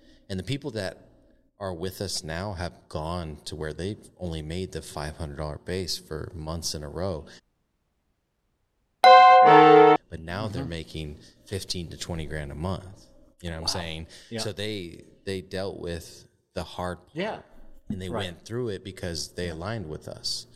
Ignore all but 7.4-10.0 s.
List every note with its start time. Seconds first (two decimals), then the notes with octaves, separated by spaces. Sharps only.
9.04 C5 F#5
9.44 D#3 A4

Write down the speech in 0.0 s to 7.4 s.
And the people that are with us now have gone to where they've only made the $500 base for months in a row,